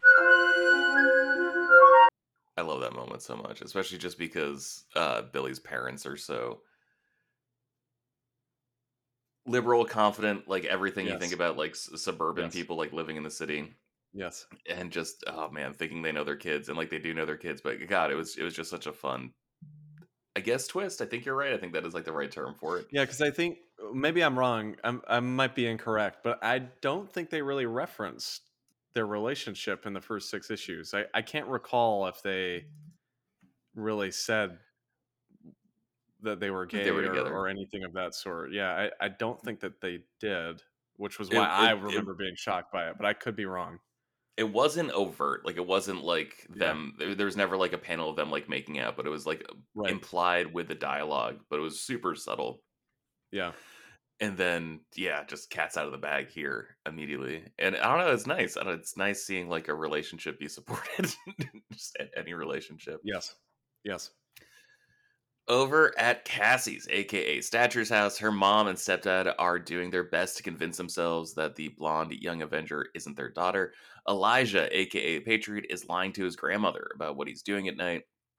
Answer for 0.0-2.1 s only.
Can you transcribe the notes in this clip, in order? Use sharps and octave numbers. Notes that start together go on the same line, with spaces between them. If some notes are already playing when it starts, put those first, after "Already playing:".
C5 F#6
F6
F4
F#6
C5
F4
C#4
C#4
G#6
C5 F#6
C#4
F4
F4
C5 F6
C#6
C5
A#5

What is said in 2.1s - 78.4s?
I love that moment so much, especially just because uh, Billy's parents are so liberal, confident, like everything you think about, like s- suburban Yes. people, like living in the city, Yes. and just oh man, thinking they know their kids, and like they do know their kids, but God, it was it was just such a fun, I guess, twist. I think you're right. I think that is like the right term for it. Yeah, because I think maybe I'm wrong. I'm, I might be incorrect, but I don't think they really referenced their relationship in the first six issues. I, I can't recall if they really said that they were That they gay were or, or anything of that sort. Yeah, I, I don't think that they did, which was It- why I it- it- remember being shocked by it, but I could be wrong. It wasn't overt, like it wasn't like Yeah. them. There, there was never like a panel of them like making out, but it was like Right. implied with the dialogue, but it was super subtle. yeah. And then yeah, just cats out of the bag here immediately. And I don't know, it's nice. I don't, it's nice seeing like a relationship be supported, just any relationship. Yes. Yes. Over at Cassie's, aka Stature's house, her mom and stepdad are doing their best to convince themselves that the blonde young Avenger isn't their daughter. Elijah, aka Patriot, is lying to his grandmother about what he's doing at night.